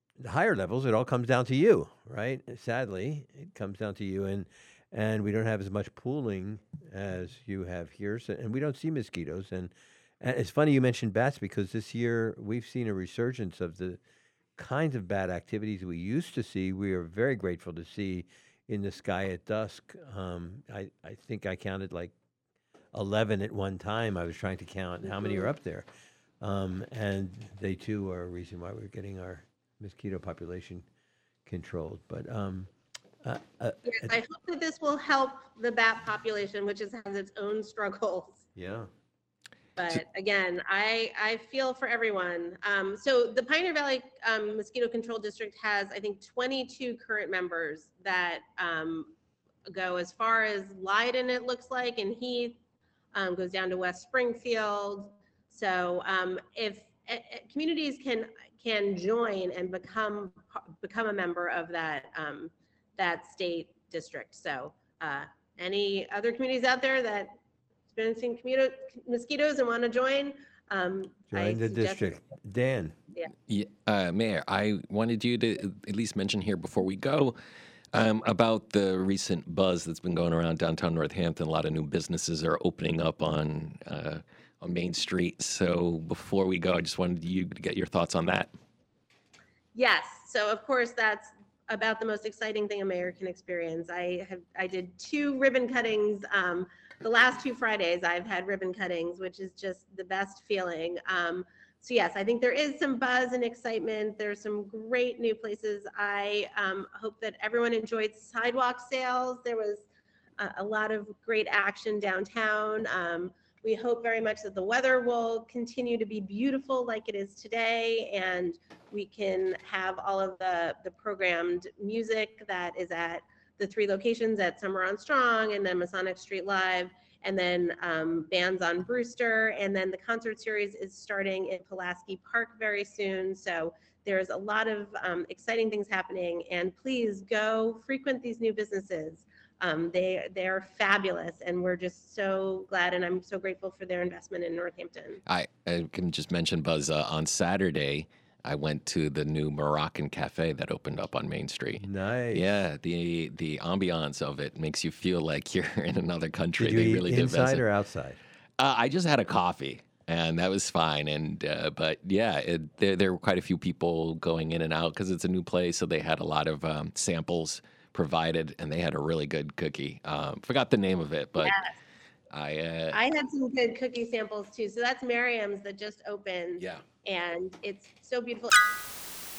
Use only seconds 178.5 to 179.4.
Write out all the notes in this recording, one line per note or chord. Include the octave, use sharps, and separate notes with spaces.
D#6 F#6 G#6 B6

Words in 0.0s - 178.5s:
the higher levels. It all comes down to you, right? Sadly, it comes down to you, and and we don't have as much pooling as you have here, so, and we don't see mosquitoes. And, and it's funny you mentioned bats because this year we've seen a resurgence of the kinds of bat activities we used to see. We are very grateful to see in the sky at dusk. Um, I I think I counted like 11 at one time. I was trying to count how many are up there. Um, and they too are a reason why we're getting our mosquito population controlled. But um, uh, uh, Yes, I hope that this will help the bat population, which is, has its own struggles. yeah. But again, I, I feel for everyone. Um, so the Pioneer Valley um, Mosquito Control District has, I think, 22 current members that um, go as far as Leyden, it looks like, and Heath um, goes down to West Springfield. So um, if eh, communities can can join and become become a member of that um, that state district. So uh, any other communities out there that experiencing commuto- mosquitoes and want to join, um, I Join the suggest- district. Dan. Yeah. Yeah, uh, Mayor, I wanted you to at least mention here before we go um, about the recent buzz that's been going around downtown Northampton. A lot of new businesses are opening up on uh, on Main Street. So before we go, I just wanted you to get your thoughts on that. Yes. So of course that's about the most exciting thing a mayor can experience. I have I did two ribbon cuttings. Um, the last two Fridays I've had ribbon cuttings, which is just the best feeling. Um, so yes, I think there is some buzz and excitement. There's some great new places. I um, hope that everyone enjoyed sidewalk sales. There was a, a lot of great action downtown. Um, we hope very much that the weather will continue to be beautiful like it is today and we can have all of the, the programmed music that is at the three locations at Summer on Strong and then Masonic Street Live and then um, bands on Brewster. And then the concert series is starting in Pulaski Park very soon. So there's a lot of um, exciting things happening. And please go frequent these new businesses. Um, they they're fabulous, and we're just so glad, and I'm so grateful for their investment in Northampton. I, I can just mention Buzz uh, on Saturday. I went to the new Moroccan cafe that opened up on Main Street. Nice. Yeah, the the ambiance of it makes you feel like you're in another country. Did you they eat really did inside visit. or outside? Uh, I just had a coffee, and that was fine. And uh, but yeah, it, there there were quite a few people going in and out because it's a new place, so they had a lot of um, samples provided, and they had a really good cookie. Um, forgot the name of it, but Yes. I uh, I had some good cookie samples too. So that's Miriam's that just opened. Yeah. And it's so beautiful.